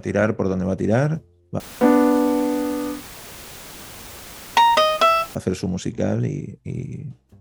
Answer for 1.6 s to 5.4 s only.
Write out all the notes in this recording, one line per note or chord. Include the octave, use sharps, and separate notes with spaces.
B3 D4
A#5
D#5
E5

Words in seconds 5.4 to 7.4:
a hacer su musical y, y,